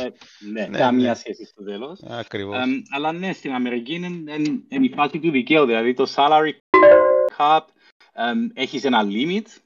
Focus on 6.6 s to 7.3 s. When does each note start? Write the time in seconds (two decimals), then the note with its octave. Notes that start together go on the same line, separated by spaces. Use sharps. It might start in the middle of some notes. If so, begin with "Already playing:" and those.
6.74 F#4
6.83 D5
6.91 C5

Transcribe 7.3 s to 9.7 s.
cap ε, έχεις ένα limit,